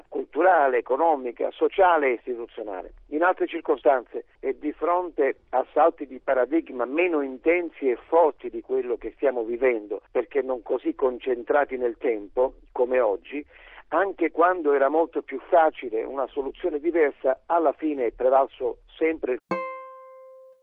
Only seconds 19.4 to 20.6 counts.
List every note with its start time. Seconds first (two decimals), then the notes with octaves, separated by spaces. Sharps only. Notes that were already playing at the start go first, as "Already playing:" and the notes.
19.51 C5